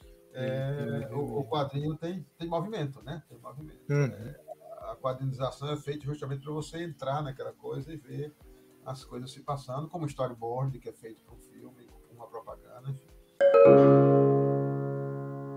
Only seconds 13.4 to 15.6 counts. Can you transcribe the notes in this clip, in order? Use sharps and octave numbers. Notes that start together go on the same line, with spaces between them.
C#5
A#4
C#3 G#3 F4 G#4